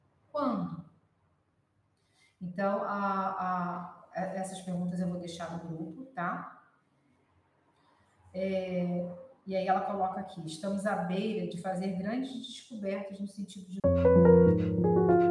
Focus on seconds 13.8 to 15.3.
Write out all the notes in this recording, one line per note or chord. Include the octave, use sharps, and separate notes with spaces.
F2 C#5
B4
F3
A#4
G#2
F3
G#4
F#4
F4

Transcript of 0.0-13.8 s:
Quando? Então, a, a, essas perguntas eu vou deixar no grupo, tá? É, e aí ela coloca aqui: estamos à beira de fazer grandes descobertas no sentido de